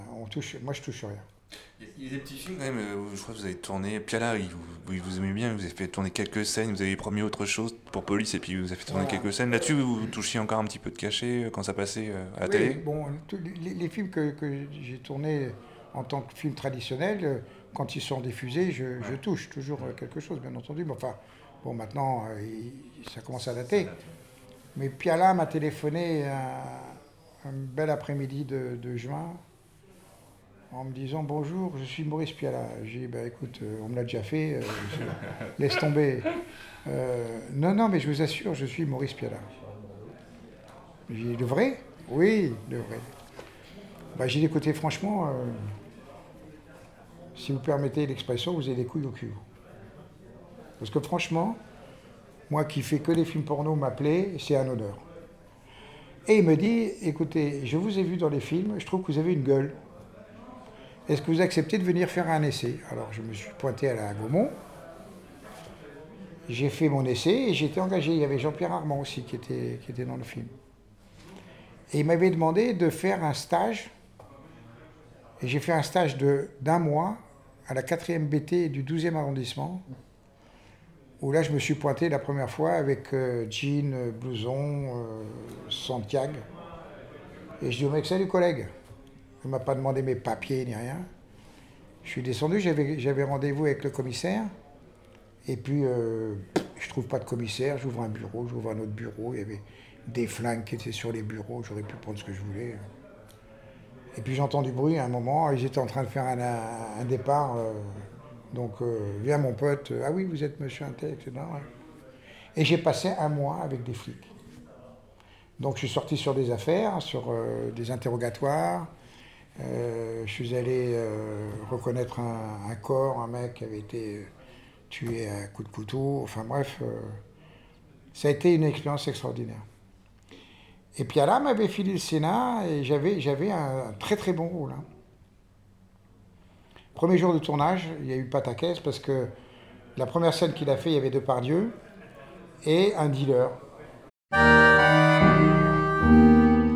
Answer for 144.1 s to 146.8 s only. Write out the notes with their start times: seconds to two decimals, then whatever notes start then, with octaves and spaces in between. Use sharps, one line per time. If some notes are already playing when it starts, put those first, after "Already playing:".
144.33 D#2 A#4 D5 G5
144.78 D#3 D5 F#5 B5
145.21 B1 G4
146.00 D#2 A#3 B3